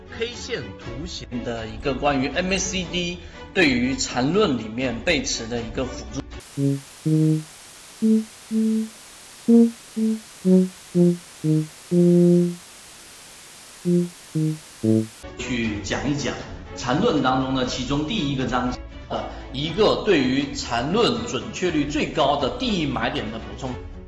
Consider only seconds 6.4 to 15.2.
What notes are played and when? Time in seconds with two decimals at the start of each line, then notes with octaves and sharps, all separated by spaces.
6.57 C#3
7.06 D#3
8.02 A3
8.52 A3
9.48 A#3
9.97 A3
10.46 F#3
10.95 F3
11.44 D#3
11.92 F3
13.86 F3
14.35 D#3
14.83 A2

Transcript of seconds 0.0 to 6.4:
K 线图形的一个关于 MACD 对于缠论里面背驰的一个辅助，